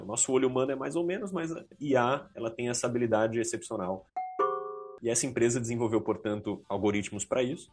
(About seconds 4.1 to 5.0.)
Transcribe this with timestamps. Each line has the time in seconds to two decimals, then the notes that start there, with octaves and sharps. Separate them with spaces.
4.16 F#5
4.39 G4 G#4 C5 B5 C#6 D6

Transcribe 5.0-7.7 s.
E essa empresa desenvolveu, portanto, algoritmos para isso.